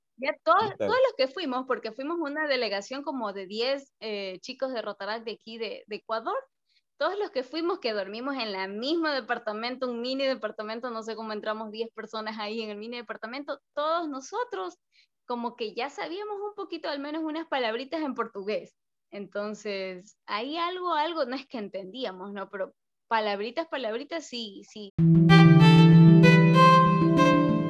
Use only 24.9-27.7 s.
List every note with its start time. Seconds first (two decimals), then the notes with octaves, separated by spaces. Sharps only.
24.99 E3
25.15 F#3
25.29 E3 G4
25.45 D3
25.61 E3 A4
25.76 E3
25.92 E3
26.08 G3
26.23 F#3 B4
26.55 C5
26.86 G3
27.01 E4
27.17 D4 C5
27.33 D4
27.49 A3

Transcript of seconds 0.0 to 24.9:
Ya todos, todos los que fuimos, porque fuimos una delegación como de 10 eh, chicos de Rotaract de aquí de, de Ecuador, todos los que fuimos, que dormimos en la misma departamento, un mini departamento, no sé cómo entramos 10 personas ahí en el mini departamento, todos nosotros como que ya sabíamos un poquito, al menos unas palabritas en portugués. Entonces, hay algo, algo, no es que entendíamos, ¿no? Pero palabritas, palabritas, sí, sí.